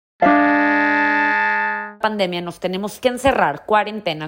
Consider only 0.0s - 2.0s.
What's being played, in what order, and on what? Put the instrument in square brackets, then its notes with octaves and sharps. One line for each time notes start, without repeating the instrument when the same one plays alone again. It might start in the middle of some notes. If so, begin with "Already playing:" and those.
[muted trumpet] G#3 [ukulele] D4 E5 F5 [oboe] A5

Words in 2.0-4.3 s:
pandemia nos tenemos que encerrar, cuarentena,